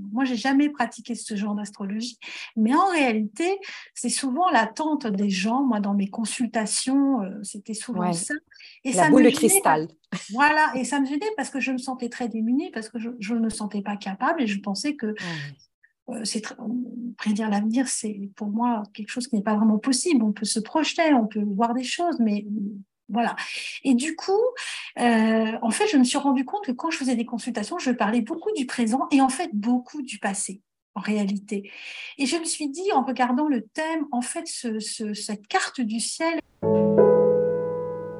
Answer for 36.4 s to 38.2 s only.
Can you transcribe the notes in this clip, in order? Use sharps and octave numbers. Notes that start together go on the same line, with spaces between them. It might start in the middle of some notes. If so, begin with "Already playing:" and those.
G#2 E3 G#3 A4 C#5
G#4 B4